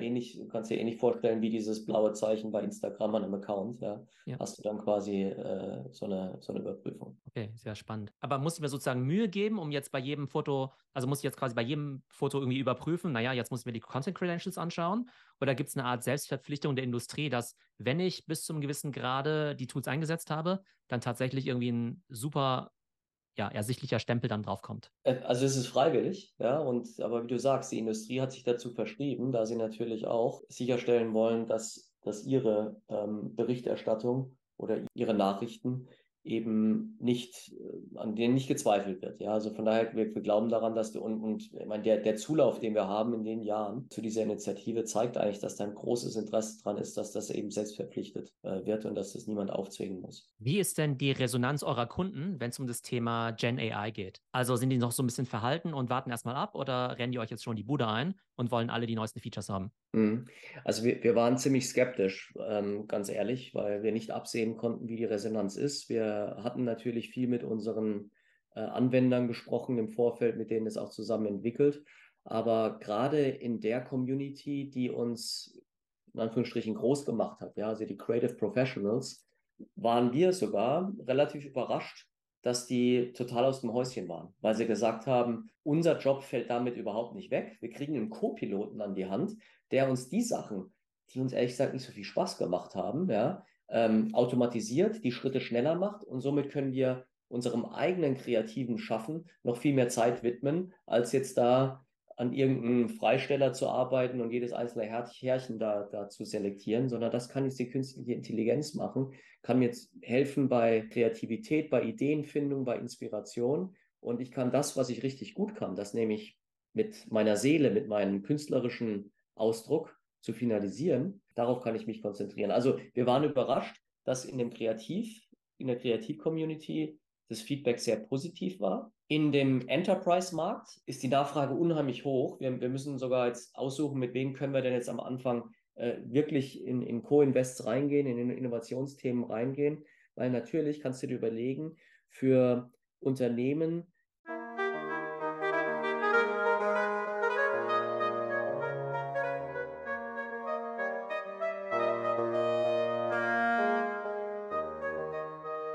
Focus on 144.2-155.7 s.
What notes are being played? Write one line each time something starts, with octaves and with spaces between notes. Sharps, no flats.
A#3 E4
G4
D#3
E4
D#3 D#4
G4
E4
A#3
G4
G#4
G#3 A#4
A#4
G#3
B4
G#3
A#4
B4
C#5
A#2
D#5
G#3 D#5
C#5
C#3
A#4
C#3 A#4
C#5
B4
D#2
B4
A#3 C#5
C#5
A#3
C#5
D#5
G3 C#5
D#5
G3
E5
A#2 E5
D#5
E5
D#5
A#2
D#5
A#2
A#3
G#3
G#3
D#2 D#5
C#5
D#3
D#5
D#3 D#5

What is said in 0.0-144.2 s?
ähnlich, du kannst dir ähnlich vorstellen wie dieses blaue Zeichen bei Instagram an einem Account, ja, ja. hast du dann quasi äh, so, eine, so eine Überprüfung. Okay, sehr spannend. Aber muss ich mir sozusagen Mühe geben, um jetzt bei jedem Foto, also muss ich jetzt quasi bei jedem Foto irgendwie überprüfen, naja, jetzt muss ich mir die Content Credentials anschauen? Oder gibt es eine Art Selbstverpflichtung der Industrie, dass wenn ich bis zum gewissen Grade die Tools eingesetzt habe, dann tatsächlich irgendwie ein super ja, ersichtlicher Stempel dann draufkommt. Äh, also es ist freiwillig, ja, und aber wie du sagst, die Industrie hat sich dazu verschrieben, da sie natürlich auch sicherstellen wollen, dass, dass ihre ähm, Berichterstattung oder ihre Nachrichten eben nicht, an denen nicht gezweifelt wird. Ja, also von daher, wir, wir glauben daran, dass du, und, und ich meine, der, der Zulauf, den wir haben in den Jahren zu dieser Initiative, zeigt eigentlich, dass da ein großes Interesse dran ist, dass das eben selbstverpflichtet äh, wird und dass das niemand aufzwingen muss. Wie ist denn die Resonanz eurer Kunden, wenn es um das Thema Gen AI geht? Also sind die noch so ein bisschen verhalten und warten erstmal ab oder rennen die euch jetzt schon die Bude ein und wollen alle die neuesten Features haben? Mhm. Also wir, wir waren ziemlich skeptisch, ähm, ganz ehrlich, weil wir nicht absehen konnten, wie die Resonanz ist. Wir hatten natürlich viel mit unseren äh, Anwendern gesprochen im Vorfeld, mit denen es auch zusammen entwickelt. Aber gerade in der Community, die uns in Anführungsstrichen groß gemacht hat, ja, also die Creative Professionals, waren wir sogar relativ überrascht, dass die total aus dem Häuschen waren, weil sie gesagt haben, unser Job fällt damit überhaupt nicht weg. Wir kriegen einen Co-Piloten an die Hand, der uns die Sachen, die uns ehrlich gesagt nicht so viel Spaß gemacht haben, ja, ähm, automatisiert, die Schritte schneller macht und somit können wir unserem eigenen kreativen Schaffen noch viel mehr Zeit widmen, als jetzt da an irgendeinem Freisteller zu arbeiten und jedes einzelne Härchen da, da zu selektieren, sondern das kann jetzt die künstliche Intelligenz machen, kann mir jetzt helfen bei Kreativität, bei Ideenfindung, bei Inspiration. Und ich kann das, was ich richtig gut kann, das nämlich mit meiner Seele, mit meinem künstlerischen Ausdruck zu finalisieren, darauf kann ich mich konzentrieren. Also wir waren überrascht, dass in dem Kreativ, in der Kreativ-Community das Feedback sehr positiv war. In dem Enterprise-Markt ist die Nachfrage unheimlich hoch. Wir, wir, müssen sogar jetzt aussuchen, mit wem können wir denn jetzt am Anfang äh, wirklich in, in Co-Invests reingehen, in Innovationsthemen reingehen. Weil natürlich kannst du dir überlegen, für Unternehmen,